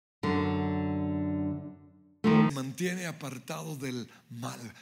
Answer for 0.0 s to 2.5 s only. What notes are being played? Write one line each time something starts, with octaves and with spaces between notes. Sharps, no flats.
F#2 D3
D#3 F3 A3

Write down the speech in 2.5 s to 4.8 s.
mantiene apartado del mal.